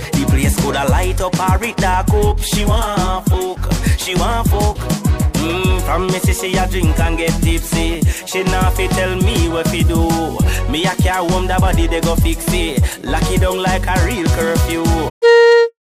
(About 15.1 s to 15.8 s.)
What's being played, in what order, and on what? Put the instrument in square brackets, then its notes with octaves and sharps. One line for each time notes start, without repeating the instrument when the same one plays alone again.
[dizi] A#4